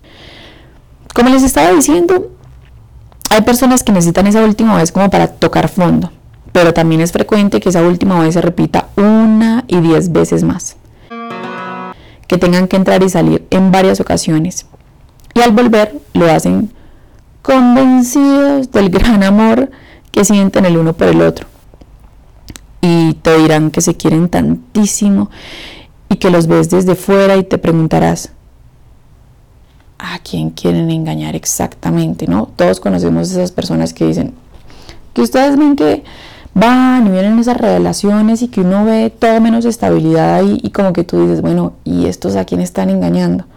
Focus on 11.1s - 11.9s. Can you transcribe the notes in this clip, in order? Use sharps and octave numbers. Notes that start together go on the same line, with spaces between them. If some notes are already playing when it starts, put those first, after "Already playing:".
Already playing: A#3
F#3
B3
F#3